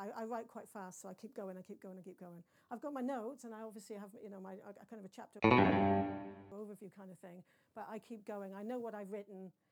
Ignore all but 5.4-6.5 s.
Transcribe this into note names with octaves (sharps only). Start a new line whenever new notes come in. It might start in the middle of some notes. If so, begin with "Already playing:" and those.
A2
B2
G2
F#2
G2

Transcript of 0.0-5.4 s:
I, I write quite fast, so I keep going, I keep going, I keep going. I've got my notes, and I obviously have, you know, my kind of a chapter